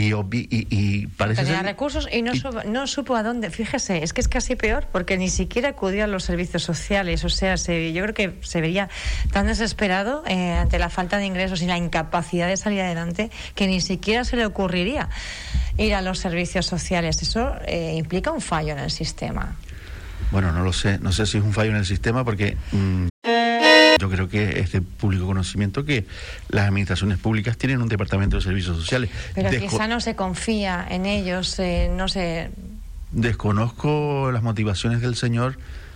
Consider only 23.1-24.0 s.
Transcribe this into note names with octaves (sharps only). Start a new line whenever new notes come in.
A#3
D#4 B4